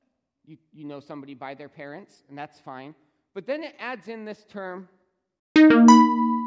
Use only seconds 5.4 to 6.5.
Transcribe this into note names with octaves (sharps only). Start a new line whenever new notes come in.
D#4
A#3
B5